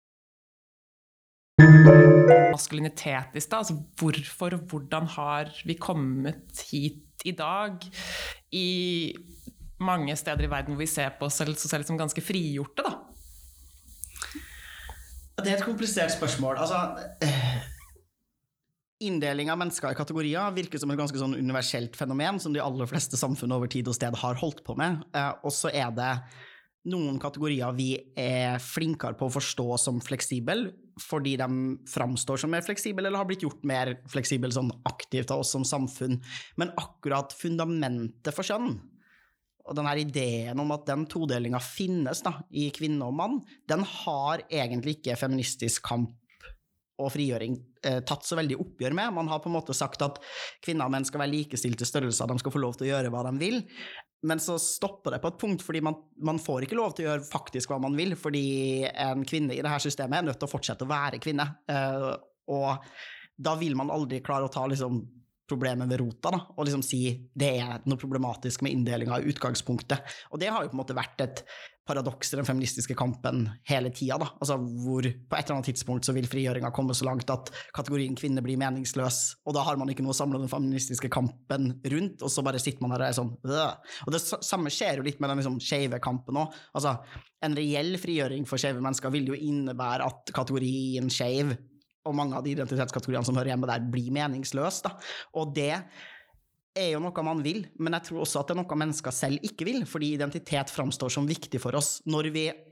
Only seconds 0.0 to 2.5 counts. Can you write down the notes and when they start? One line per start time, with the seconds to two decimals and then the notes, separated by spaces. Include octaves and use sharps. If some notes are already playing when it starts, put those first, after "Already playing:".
1.59 D3 D#3 D#4 E4 G#6 A6
1.85 D#4 F4 A4 C#5 D5
2.28 B4 F5